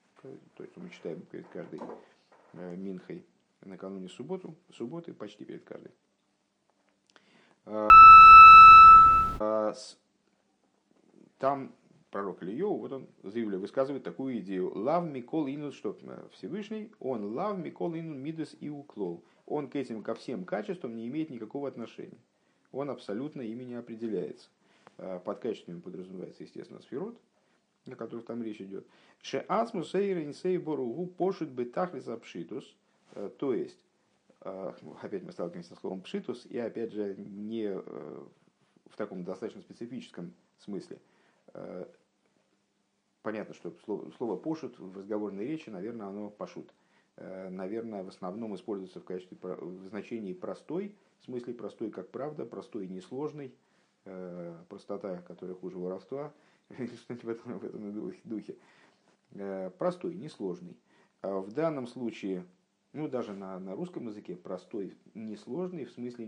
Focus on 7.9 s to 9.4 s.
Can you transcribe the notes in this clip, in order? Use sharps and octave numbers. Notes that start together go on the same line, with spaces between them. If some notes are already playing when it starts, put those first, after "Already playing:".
Already playing: E6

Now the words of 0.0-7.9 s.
то есть мы читаем перед каждой э, минхой накануне субботу, субботы, почти перед каждой.